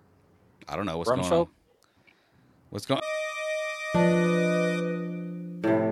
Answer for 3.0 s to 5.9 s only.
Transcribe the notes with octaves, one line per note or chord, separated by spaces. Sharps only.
D#5 D6 D#6
F3 D4 B4
A2 C3 E4